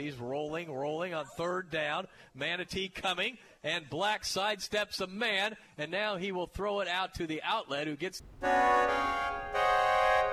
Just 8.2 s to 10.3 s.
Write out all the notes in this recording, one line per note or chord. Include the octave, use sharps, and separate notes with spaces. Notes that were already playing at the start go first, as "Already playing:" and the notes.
B3 C#4 D4 F#4 B4 C#5
G#4 C#5 F5 G5
G#4 C5 C#5 D#5 F#5 G5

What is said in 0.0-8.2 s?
He's rolling, rolling on third down. Manatee coming, and Black sidesteps a man, and now he will throw it out to the outlet, who gets